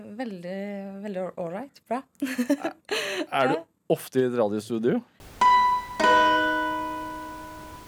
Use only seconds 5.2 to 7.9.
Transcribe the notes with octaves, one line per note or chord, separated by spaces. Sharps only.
B5
D#4 B4